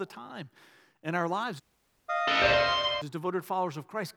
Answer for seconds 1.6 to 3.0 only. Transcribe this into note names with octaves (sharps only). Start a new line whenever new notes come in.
D#5 F5 D#6
A4 B4
G4 C5 D5
C6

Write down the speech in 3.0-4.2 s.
as devoted followers of Christ.